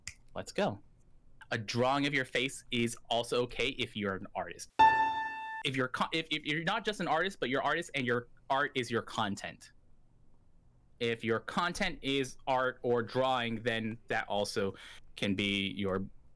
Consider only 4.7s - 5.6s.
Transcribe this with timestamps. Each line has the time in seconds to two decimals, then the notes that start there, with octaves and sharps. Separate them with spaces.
4.79 A5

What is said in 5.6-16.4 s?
If you're if, if you're not just an artist, but you're artist and your art is your content if your content is art or drawing, then that also can be your